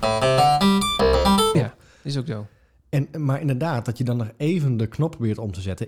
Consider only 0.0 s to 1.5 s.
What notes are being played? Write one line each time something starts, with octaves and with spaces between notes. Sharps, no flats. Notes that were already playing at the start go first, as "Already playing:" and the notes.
A2
C3
D3
G3
D6
C2
F2
G3
A4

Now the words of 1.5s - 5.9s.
ja, is ook zo. En, maar inderdaad, dat je dan nog even de knop probeert om te zetten.